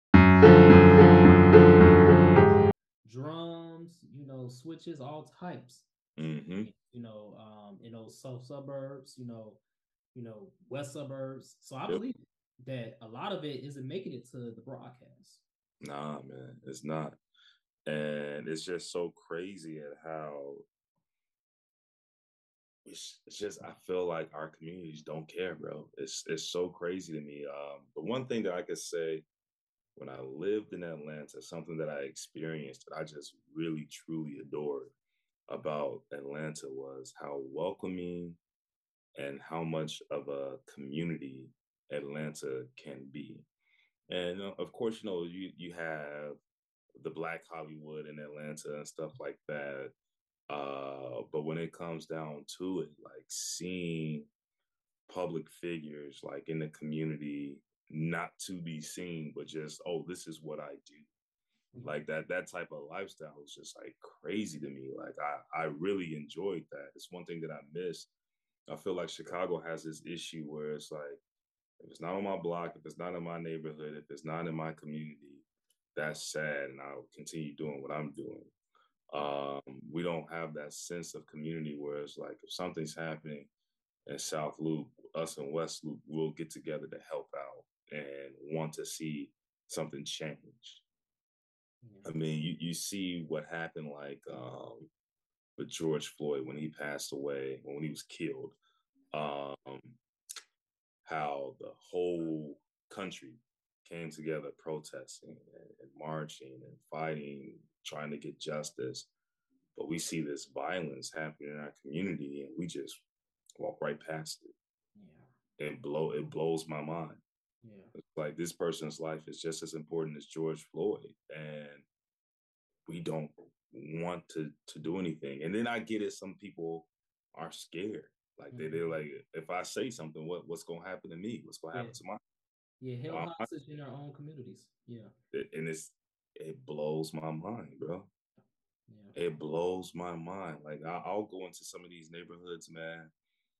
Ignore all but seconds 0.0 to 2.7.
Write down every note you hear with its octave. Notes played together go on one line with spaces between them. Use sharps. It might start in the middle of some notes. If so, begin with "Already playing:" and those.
F#2
D3 F3
F#2
D3 F3
F#2
D3 F3
F#2
D3 F3
G#2 G4